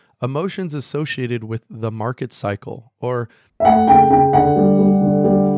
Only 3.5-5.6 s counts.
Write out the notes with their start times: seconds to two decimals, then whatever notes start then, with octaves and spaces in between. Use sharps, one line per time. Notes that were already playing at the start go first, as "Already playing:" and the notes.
3.60 E5
3.65 A3 F#5
3.88 C#3 G5
4.10 C#3 G5
4.33 D3 F#5
4.56 G3
4.79 G3
5.01 D3
5.24 G3